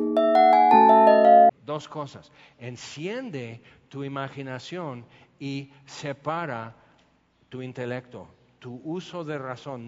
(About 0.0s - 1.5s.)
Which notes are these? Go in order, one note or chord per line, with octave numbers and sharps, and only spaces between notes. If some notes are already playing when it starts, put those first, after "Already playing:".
Already playing: A#3 D#4 G#4
E5
F#5
G#5
A3 C#4 F#4 A4 A5
E5
D#5
F5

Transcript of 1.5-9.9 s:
dos cosas. Enciende tu imaginación y separa tu intelecto, tu uso de razón.